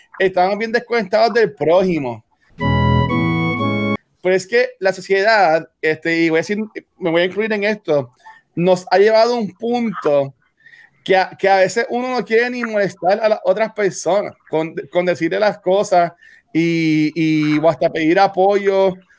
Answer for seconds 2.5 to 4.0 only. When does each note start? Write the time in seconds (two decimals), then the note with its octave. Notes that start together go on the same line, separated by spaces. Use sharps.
2.60 E2 B2 G#3 C#4 B5
3.09 A2 E3 B3 C#6
3.59 A2 G#3 C#4 C#6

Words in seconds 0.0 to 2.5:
estamos bien desconectados del prójimo.